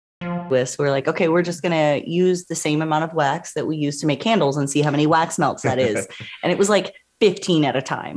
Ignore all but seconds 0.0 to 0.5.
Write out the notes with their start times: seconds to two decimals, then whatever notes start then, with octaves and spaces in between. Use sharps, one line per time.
0.21 F3